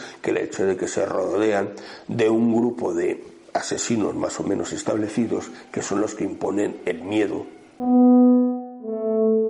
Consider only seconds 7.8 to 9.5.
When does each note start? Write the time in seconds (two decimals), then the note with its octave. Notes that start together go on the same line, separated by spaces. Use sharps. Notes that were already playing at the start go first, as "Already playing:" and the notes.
Already playing: B3
8.83 A3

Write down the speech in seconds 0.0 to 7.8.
que el hecho de que se rodean de un grupo de asesinos más o menos establecidos que son los que imponen el miedo